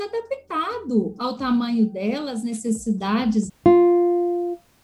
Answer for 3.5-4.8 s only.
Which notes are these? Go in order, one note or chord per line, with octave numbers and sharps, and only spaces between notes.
F4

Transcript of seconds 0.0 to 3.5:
adaptado ao tamanho dela, às necessidades